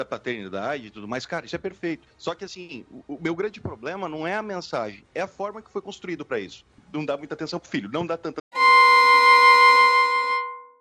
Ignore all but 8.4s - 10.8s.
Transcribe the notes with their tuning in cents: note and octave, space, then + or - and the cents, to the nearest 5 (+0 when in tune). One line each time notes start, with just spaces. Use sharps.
B4 -30 C6 +0